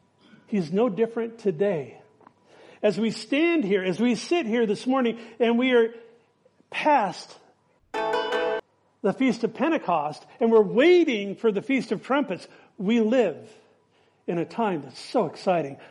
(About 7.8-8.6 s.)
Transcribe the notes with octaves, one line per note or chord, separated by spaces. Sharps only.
E3 A3 A4
B4
E3 A3 A4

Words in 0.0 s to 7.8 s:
He's no different today. As we stand here, as we sit here this morning, and we are past